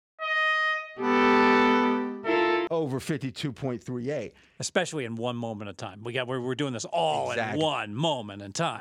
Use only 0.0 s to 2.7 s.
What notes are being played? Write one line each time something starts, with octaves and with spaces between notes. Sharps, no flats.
D#5
G#3 B3 G4 A4
E4 F4 A4 A#4